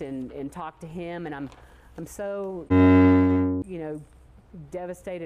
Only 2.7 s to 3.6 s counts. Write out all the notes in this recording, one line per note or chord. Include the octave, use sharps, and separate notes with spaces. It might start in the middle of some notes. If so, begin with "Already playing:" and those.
Already playing: F#2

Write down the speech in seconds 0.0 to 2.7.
and, and talk to him, and I'm, I'm so,